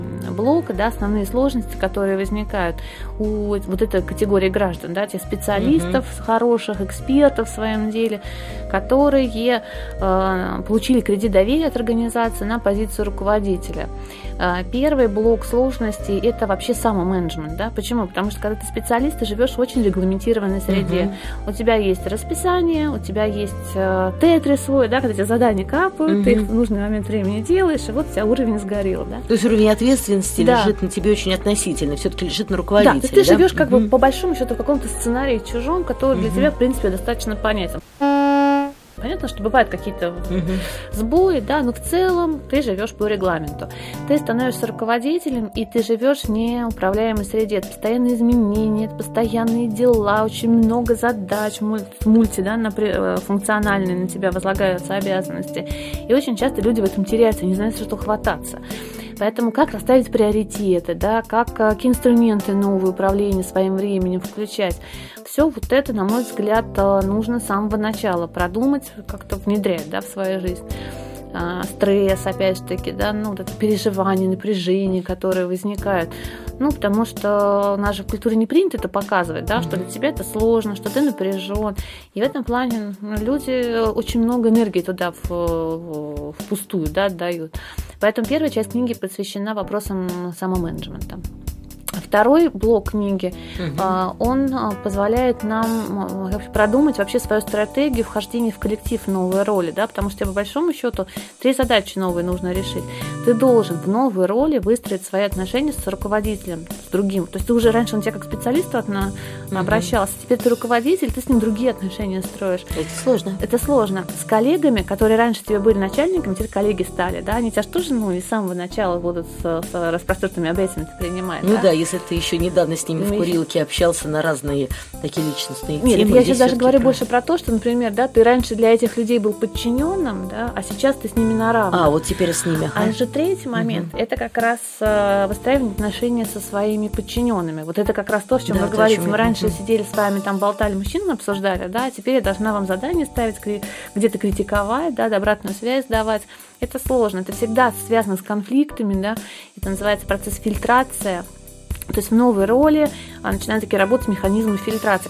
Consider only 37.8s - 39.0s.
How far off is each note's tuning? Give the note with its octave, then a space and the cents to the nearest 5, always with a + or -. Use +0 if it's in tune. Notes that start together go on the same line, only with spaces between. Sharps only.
C#4 +30